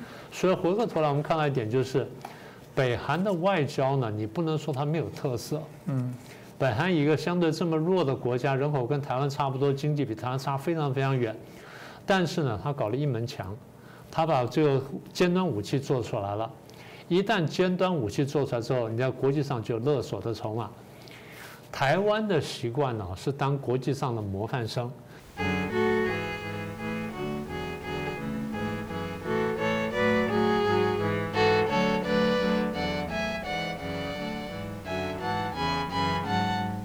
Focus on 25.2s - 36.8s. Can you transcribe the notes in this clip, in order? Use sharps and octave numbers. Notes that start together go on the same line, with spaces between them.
F#2 D3 F#3 G#4
A2 F#3 F#4 A4
G#2 E3 G#4
G#2 E3
A2 E3 G#4
D2 D3 F#3 F#4
E2 D3 F#3 G#4
E2 D3 F#3 G#4
D2 C#3 E3
G#2 E3 G#4
F#2 E3 G#4
A2 E3 F#4 A4
A2 E3 A4 C#5
A2 F#3 B4 D5
A2 F#3 G#4
G#2 F#3
G#2 E3
G#2 E3 F#4 A4
D2 D3 F#3 A4 C#5
D2 D3 F#3 B4 D5
D2 D3 F#3
E2 D3 F#3 D5 F#5
A2 F#3 E5 G#5
G#2 E3 D5 F#5
F#2 C#3 E3 D5 F#5
D2 D3 F#3
G#2 E3
F#2 D3 F#3 E5 G#5
G#2 E3 F#5 A5
E2 C#3 E3 G#5 B5
F#2 C#3 E3 G#5 B5
G#2 F#3 F#5 A5